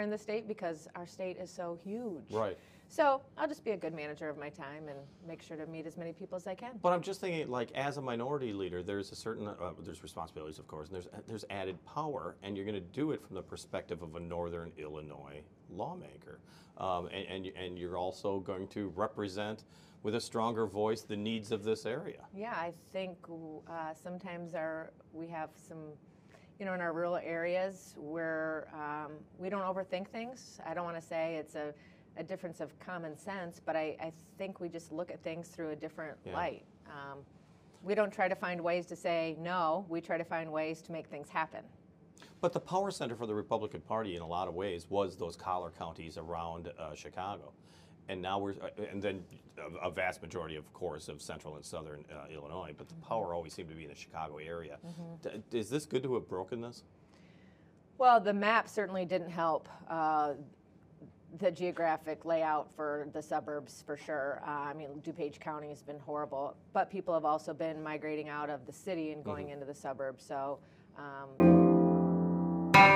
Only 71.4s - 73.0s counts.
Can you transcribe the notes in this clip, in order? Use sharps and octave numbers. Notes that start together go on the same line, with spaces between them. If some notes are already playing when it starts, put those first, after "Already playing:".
Already playing: F2 E3 F3 A3 D4 G4
D3 G3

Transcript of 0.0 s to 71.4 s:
in the state, because our state is so huge. Right. So I'll just be a good manager of my time and make sure to meet as many people as I can. But I'm just thinking, like, as a minority leader, there's a certain uh, there's responsibilities, of course, and there's there's added power, and you're going to do it from the perspective of a Northern Illinois lawmaker, um, and, and and you're also going to represent with a stronger voice the needs of this area. Yeah, I think uh, sometimes our we have some you know, in our rural areas where um, we don't overthink things. I don't want to say it's a a difference of common sense, but I, I think we just look at things through a different yeah. light. Um, we don't try to find ways to say no, we try to find ways to make things happen. But the power center for the Republican Party, in a lot of ways, was those collar counties around uh, Chicago. And now we're, uh, and then a, vast majority, of course, of central and southern uh, Illinois, but the mm-hmm. power always seemed to be in the Chicago area. Mm-hmm. D- is this good to have broken this? Well, the map certainly didn't help. Uh, the geographic layout for the suburbs for sure. Uh, I mean, DuPage County has been horrible, but people have also been migrating out of the city and going mm-hmm. into the suburbs. So um,